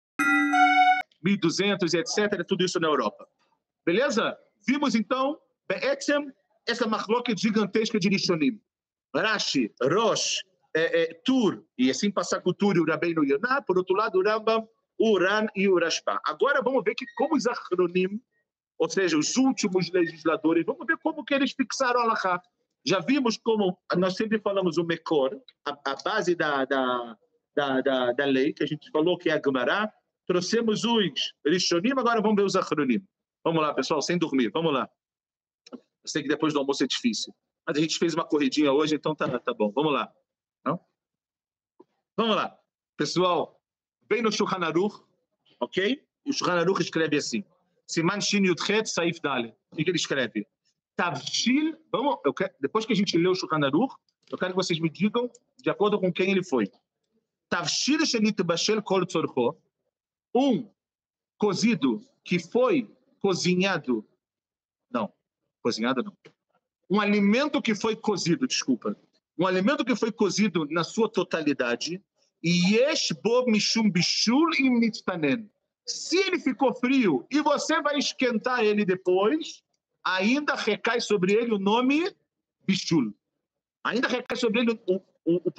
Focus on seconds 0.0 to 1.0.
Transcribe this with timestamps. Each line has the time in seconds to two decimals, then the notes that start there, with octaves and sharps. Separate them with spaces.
0.19 D4 F6 B6
0.53 F#5 F6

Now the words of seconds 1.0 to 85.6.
1200 e etc. Tudo isso na Europa. Beleza? Vimos então, Be'etzem, essa marloca gigantesca de Rishonim. Rashi, Rosh, é, é, Tur, e assim passar com Tur e o Rabbeinu Yonah. Por outro lado, o Rambam, Uran e o Rashba. Agora vamos ver que como os acronim ou seja, os últimos legisladores, vamos ver como que eles fixaram a Allahá. Já vimos como, nós sempre falamos o Mekor, a, a base da, da, da, da, da lei, que a gente falou que é a Gemara, trouxemos os Rishonim, agora vamos ver os Achronim. Vamos lá, pessoal, sem dormir, vamos lá. Eu sei que depois do almoço é difícil, mas a gente fez uma corridinha hoje, então tá, tá bom, vamos lá. Não? Vamos lá. Pessoal, vem no Shulchan Aruch, ok? O Shulchan Aruch escreve assim, Siman Shin Yudchet Saif Dale. O que ele escreve? Tavshil, vamos, quero, depois que a gente leu o Shulchan Aruch, eu quero que vocês me digam de acordo com quem ele foi. Tavshil Shenit Bashel Kol Tzorcho, um cozido que foi cozinhado, cozinhado não, um alimento que foi cozido, desculpa, um alimento que foi cozido na sua totalidade, Yesh Bo Mishum Bishul Im Nitpanen, se ele ficou frio e você vai esquentar ele depois, ainda recai sobre ele o nome bichul. Ainda recai sobre ele o, o,